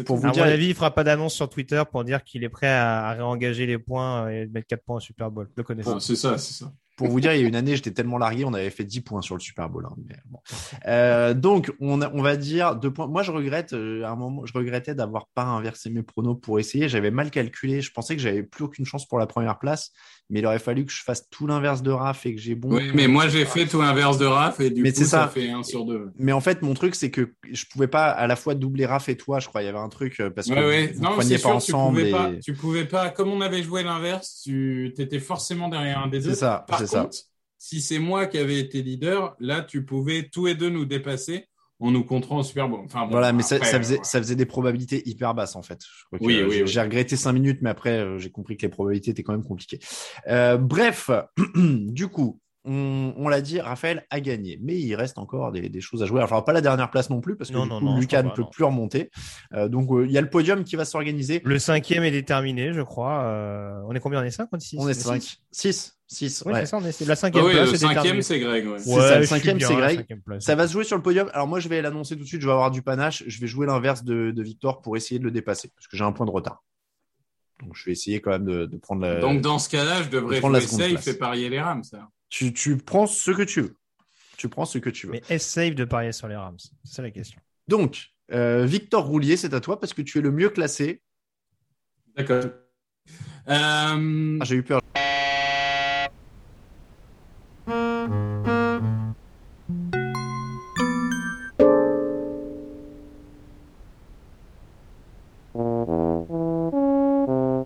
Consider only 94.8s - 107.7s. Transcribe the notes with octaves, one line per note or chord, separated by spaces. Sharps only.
C#5 F5
A#3
G#2
A#3
A2
F3
C3 A3 F#4
C6
F3 A#3 B3 D6 A6
G6
B3 D4 G#4 A4 C5 D5
A#2
E2
E3
C#4
C3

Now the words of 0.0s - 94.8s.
Pour vous à dire... mon avis, il fera pas d'annonce sur Twitter pour dire qu'il est prêt à, réengager les points et mettre 4 points au Super Bowl. Le connaissez. c'est ça, c'est ça. Pour vous dire, il y a une année, j'étais tellement largué, on avait fait 10 points sur le Super Bowl. Hein, euh, donc, on, on va dire deux points. Moi, je regrette, euh, à un moment, je regrettais d'avoir pas inversé mes pronos pour essayer. J'avais mal calculé. Je pensais que j'avais plus aucune chance pour la première place mais il aurait fallu que je fasse tout l'inverse de Raph et que j'ai bon. Oui, mais moi j'ai fait tout l'inverse de Raph et du coup ça. fait un sur deux. Mais en fait, mon truc c'est que je pouvais pas à la fois doubler Raph et toi, je crois. Il y avait un truc euh, parce que ouais, vous non, pas ensemble. Tu pouvais, pas, tu pouvais pas, comme on avait joué l'inverse, tu étais forcément derrière un des deux. C'est ça. Contre, ça. si c'est moi qui avais été leader, là tu pouvais tous les deux nous dépasser on nous comptera en Super Bowl. Enfin, bon, voilà, mais ça, après, ça faisait, euh, ça faisait des probabilités hyper basses en fait. Je crois que, Oui, oui. J'ai regretté cinq minutes, mais après euh, j'ai compris que les probabilités étaient quand même compliquées. Euh, bref, du coup, on, on l'a dit, Raphaël a gagné, mais il reste encore des, des choses à jouer. Alors pas la dernière place non plus parce que Non, du non, coup, non, je Lucas ne pas, peut non. plus remonter. Euh, donc euh, il y a le podium qui va s'organiser. Le cinquième est déterminé, je crois. Euh, on est combien? On est 5 On est 6 On est 5, 6, 6. Oui, ouais. c'est ça, on est la Ah cinquième oui, place le est cinquième, déterminée. c'est Greg. Ouais. C'est Ouais, ça, le cinquième, c'est Greg. place. Ça va se jouer sur le podium. Alors moi, je vais l'annoncer tout de suite. Je vais avoir du panache. Je vais jouer l'inverse de, de Victor pour essayer de le dépasser parce que j'ai un point de retard. Donc je vais essayer quand même de, de prendre la. Donc, dans ce cas-là, je devrais prendre la jouer safe place. et parier les Rams. ça. Tu, tu prends ce que tu veux. Tu prends ce que tu veux. Mais est-ce safe de parier sur les Rams? C'est la question. Donc, euh, Victor Roulier, c'est à toi parce que tu es le mieux classé. D'accord. Euh, Ah, j'ai eu peur.